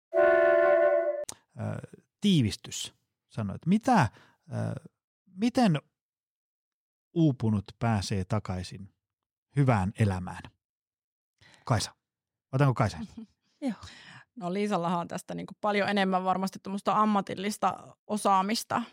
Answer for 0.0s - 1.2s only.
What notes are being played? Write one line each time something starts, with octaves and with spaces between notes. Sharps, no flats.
F4 F#4 D5 E5